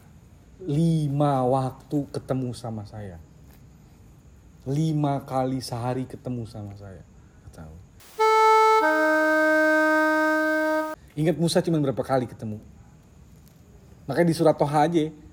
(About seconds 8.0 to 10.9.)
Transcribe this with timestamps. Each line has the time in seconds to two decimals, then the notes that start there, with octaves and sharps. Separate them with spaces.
8.19 A4
8.82 D#4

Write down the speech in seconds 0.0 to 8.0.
Lima waktu ketemu sama saya. Lima kali sehari ketemu sama saya. Allah.